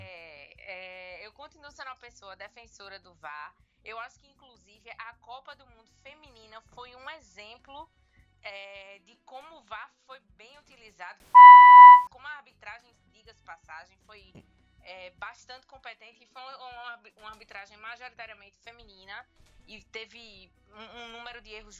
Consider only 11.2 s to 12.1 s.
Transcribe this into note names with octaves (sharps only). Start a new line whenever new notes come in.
B5